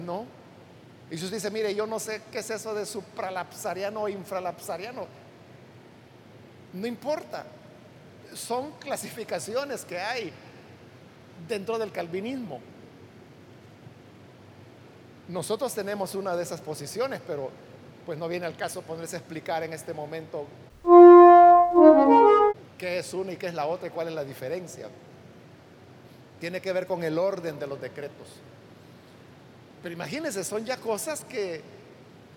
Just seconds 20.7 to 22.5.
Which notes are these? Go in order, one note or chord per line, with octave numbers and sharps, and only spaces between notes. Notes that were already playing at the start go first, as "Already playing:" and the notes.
F4
F4
D#4
C#4
A#4
G#4